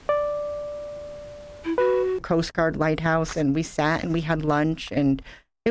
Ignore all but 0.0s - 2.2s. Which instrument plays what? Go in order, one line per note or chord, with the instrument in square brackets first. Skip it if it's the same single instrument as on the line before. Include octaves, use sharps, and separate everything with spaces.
[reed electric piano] D5
[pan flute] E4
[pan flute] F#4 [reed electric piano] B4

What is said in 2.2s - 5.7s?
Coast Guard lighthouse, and we sat and we had lunch, and it